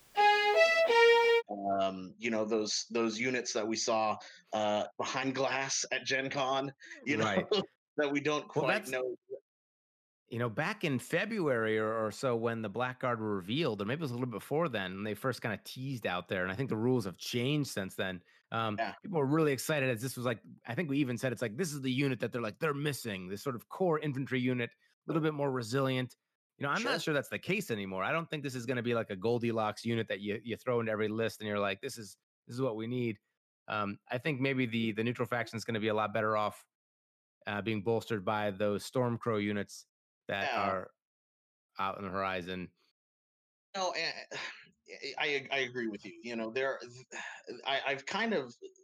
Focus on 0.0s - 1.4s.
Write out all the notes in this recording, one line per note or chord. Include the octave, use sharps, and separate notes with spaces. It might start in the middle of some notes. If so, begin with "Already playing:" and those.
G#4
E5
A#4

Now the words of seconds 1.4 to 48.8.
um, you know those those units that we saw uh, behind glass at Gen Con. You know, right. That we don't quite well, know. You know, back in February or, or, so when the Blackguard were revealed, or maybe it was a little bit before then, when they first kind of teased out there. And I think the rules have changed since then. Um, yeah. People were really excited as this was like, I think we even said it's like, this is the unit that they're like, they're missing this sort of core infantry unit, a little bit more resilient. You know, I'm sure. not sure that's the case anymore. I don't think this is going to be like a Goldilocks unit that you you throw into every list and you're like, this is this is what we need. Um, I think maybe the the neutral faction is going to be a lot better off uh, being bolstered by those Stormcrow units that yeah. are out on the horizon. No, I I agree with you. You know, there I, I've kind of